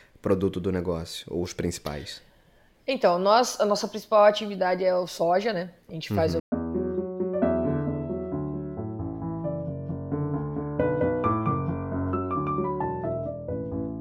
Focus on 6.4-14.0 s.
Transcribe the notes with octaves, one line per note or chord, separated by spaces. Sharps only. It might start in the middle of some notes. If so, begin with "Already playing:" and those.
E2
F#3
F#3
F#3
D5
E2 E5
D3
E2
F#3
D2
F#3
A2
A1
E3
F#1 D5
F#1
F#1
D3
D2
D3
B1 B4
B1 B4
A2 D6
F#1 D6
F#1
F#2
F#3 E6
D2 D6
D6
F#3
B5
E1 A5
E1 E5
E1 D5
A1 B4
A1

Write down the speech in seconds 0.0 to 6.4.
produto do negócio? Ou os principais? Então, nós, a nossa principal atividade é o soja, né? A gente faz uhum.